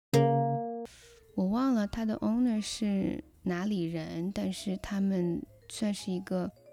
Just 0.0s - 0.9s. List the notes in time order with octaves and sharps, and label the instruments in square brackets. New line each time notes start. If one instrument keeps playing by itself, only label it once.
[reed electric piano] C#3 [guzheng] A#3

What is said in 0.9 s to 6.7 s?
我忘了他的 owner 是哪里人，但是他们算是一个。